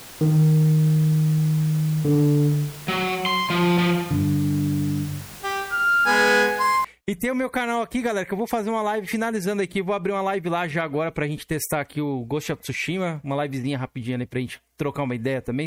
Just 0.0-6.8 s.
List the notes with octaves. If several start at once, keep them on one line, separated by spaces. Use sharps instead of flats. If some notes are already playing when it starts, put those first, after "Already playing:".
D#3
D3
F#3
C6
F3
F3
G2 D3
G4
F6
G#3 B3 G#5
C6